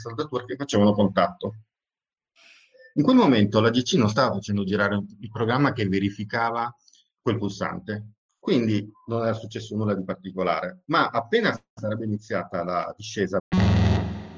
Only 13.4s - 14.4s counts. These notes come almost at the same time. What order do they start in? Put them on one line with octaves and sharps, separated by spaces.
F#3 G#2 E2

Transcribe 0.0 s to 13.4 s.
saldature che facevano contatto. In quel momento la GC non stava facendo girare il programma che verificava quel pulsante, quindi non era successo nulla di particolare, ma appena sarebbe iniziata la discesa